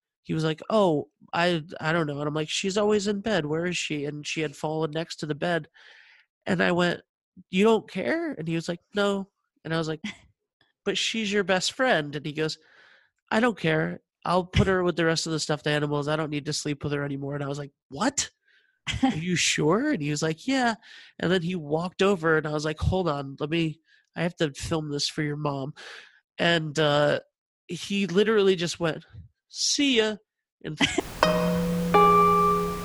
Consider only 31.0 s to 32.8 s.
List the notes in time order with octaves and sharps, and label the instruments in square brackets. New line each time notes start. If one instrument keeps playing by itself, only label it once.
[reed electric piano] F3 B4 [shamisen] D#5
[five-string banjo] G#4 [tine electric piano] D6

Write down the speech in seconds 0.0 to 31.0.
he was like, "Oh, I I don't know." And I'm like, "She's always in bed. Where is she?" And she had fallen next to the bed. And I went, "You don't care?" And he was like, "No." And I was like, "But she's your best friend." And he goes, "I don't care. I'll put her with the rest of the stuffed animals. I don't need to sleep with her anymore." And I was like, "What?" are you sure? And he was like, yeah. And then he walked over and I was like, hold on, let me, I have to film this for your mom. And uh, he literally just went, see ya, and